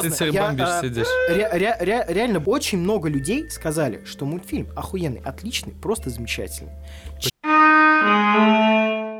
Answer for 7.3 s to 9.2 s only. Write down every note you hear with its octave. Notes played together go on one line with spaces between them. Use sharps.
D#4
G#3
A3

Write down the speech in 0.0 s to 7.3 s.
ты теперь я, бомбишь, а, сидишь. ре- ре- ре- реально, очень много людей сказали, что мультфильм охуенный, отличный, просто замечательный. Почему?